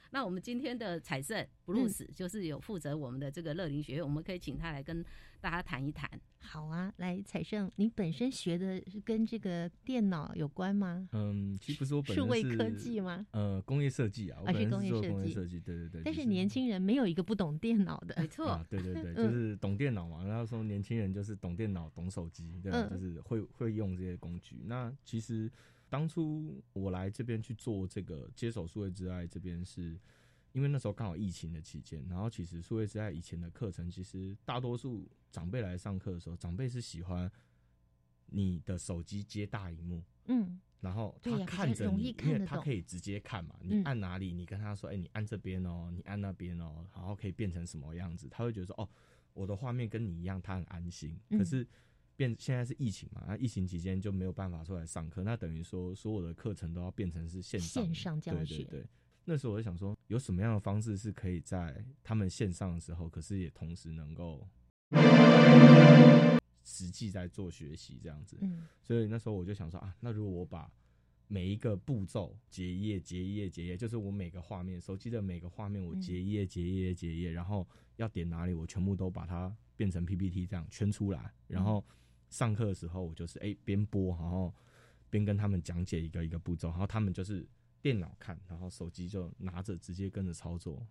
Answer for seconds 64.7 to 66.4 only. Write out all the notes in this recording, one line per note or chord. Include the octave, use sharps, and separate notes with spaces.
D3 E3 A#3 B3 C5 D5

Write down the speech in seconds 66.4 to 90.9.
实际在做学习这样子。嗯所以那时候我就想说啊，那如果我把 每一个步骤结一页、结一页、结一页，就是我每个画面，手机的每个画面，我结一页、结一页、结一页，然后要点哪里，我全部都把它变成 PPT 这样圈出来。然后上课的时候，我就是哎边播，然后边跟他们讲解一个一个步骤，然后他们就是电脑看，然后手机就拿着直接跟着操作。